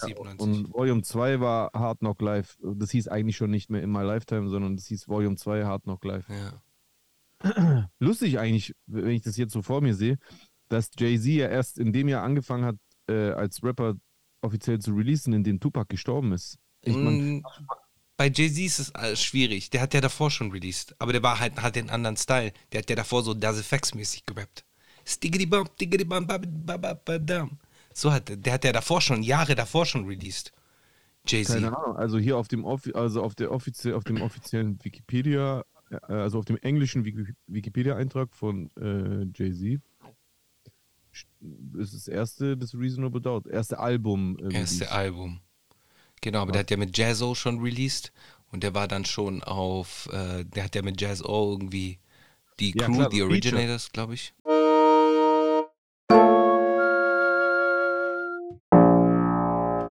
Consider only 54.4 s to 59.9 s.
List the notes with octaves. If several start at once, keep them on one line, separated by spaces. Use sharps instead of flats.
D#4 A#4 D#5
A3 A#3 F4 A4 C#5 F5 C#6
F6
A#1